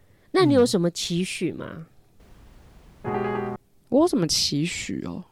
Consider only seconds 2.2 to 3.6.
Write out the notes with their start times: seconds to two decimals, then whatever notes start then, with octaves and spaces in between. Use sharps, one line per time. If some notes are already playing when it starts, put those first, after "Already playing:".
3.04 B1 B2 G#3 G#4
3.14 G4
3.24 G#4
3.35 G4